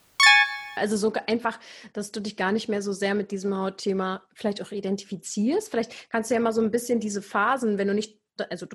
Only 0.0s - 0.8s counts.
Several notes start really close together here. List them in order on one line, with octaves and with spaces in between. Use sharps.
C#6 A6 G#5